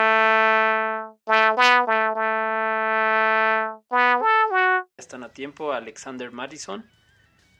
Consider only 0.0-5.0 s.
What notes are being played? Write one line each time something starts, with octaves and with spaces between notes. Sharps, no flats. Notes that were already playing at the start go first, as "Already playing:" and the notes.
Already playing: A3
A3
B3
A3
A3
B3
A4
F#4